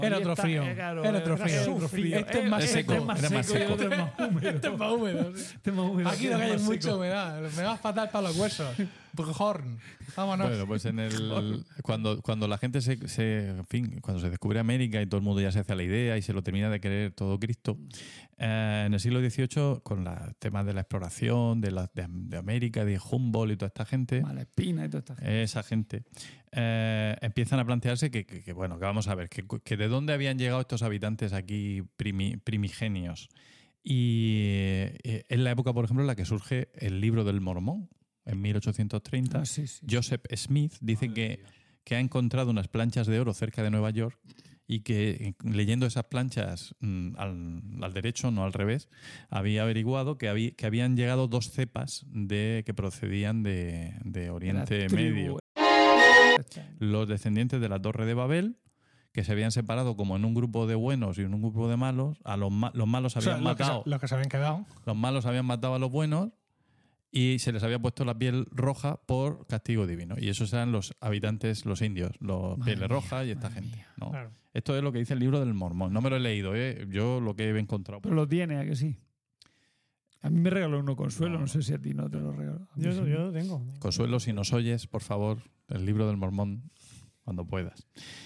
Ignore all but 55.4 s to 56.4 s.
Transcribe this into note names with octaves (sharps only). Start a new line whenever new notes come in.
D#4 F4 G#4 C#5
B3 G#4 B4 F5 A#6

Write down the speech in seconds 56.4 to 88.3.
esta. Los descendientes de la Torre de Babel, que se habían separado como en un grupo de buenos y en un grupo de malos. A los, ma- los malos O sea, habían los, que se, matado. los que se habían quedado. Los malos habían matado a los buenos y se les había puesto la piel roja por castigo divino. Y esos eran los habitantes, los indios, los pieles rojas y esta gente. ¿no? Claro. Esto es lo que dice el libro del mormón. No me lo he leído, ¿eh? yo lo que he encontrado. Pero lo tiene, ¿a que sí? A mí me regaló uno consuelo, no, sé si a ti no te lo regaló. Yo, sí. yo lo tengo. Consuelo, si nos oyes, por favor, el libro del mormón, cuando puedas.